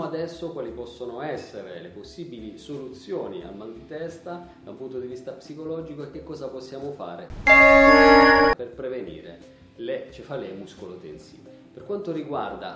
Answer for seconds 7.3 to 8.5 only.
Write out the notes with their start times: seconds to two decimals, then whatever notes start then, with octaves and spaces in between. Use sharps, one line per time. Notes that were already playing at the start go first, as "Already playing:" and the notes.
7.47 C#4 C#5 D#5 C7
7.84 D4 A#4 G#6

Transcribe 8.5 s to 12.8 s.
per prevenire le cefalee muscolotensive. Per quanto riguarda